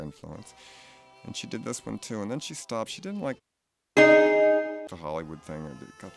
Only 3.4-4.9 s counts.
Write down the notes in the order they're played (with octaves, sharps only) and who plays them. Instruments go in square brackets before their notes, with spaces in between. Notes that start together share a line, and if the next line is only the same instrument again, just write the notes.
[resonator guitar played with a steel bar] D#4 G#4